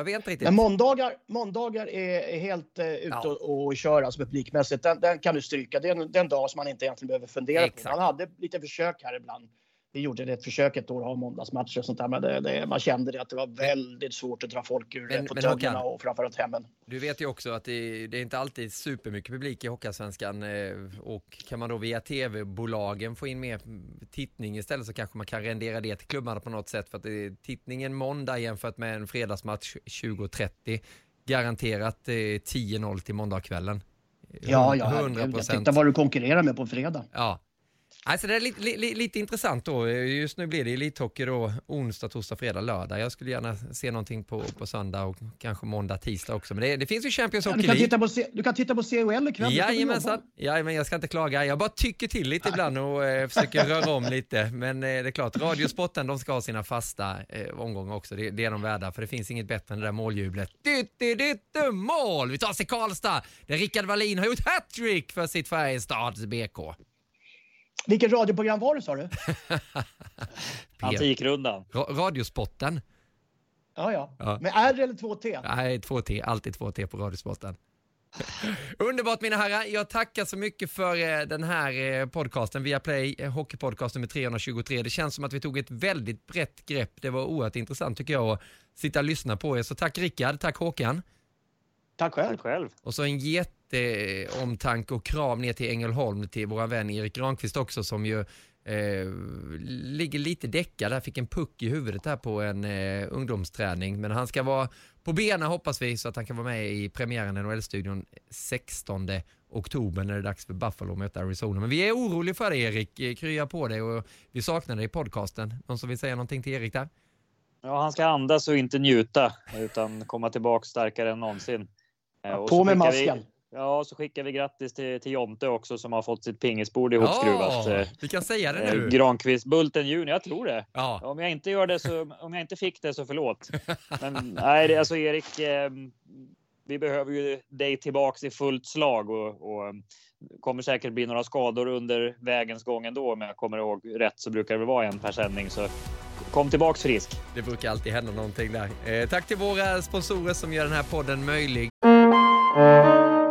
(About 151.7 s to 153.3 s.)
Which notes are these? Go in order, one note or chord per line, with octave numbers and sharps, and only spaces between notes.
A#3
C6
D3
D#4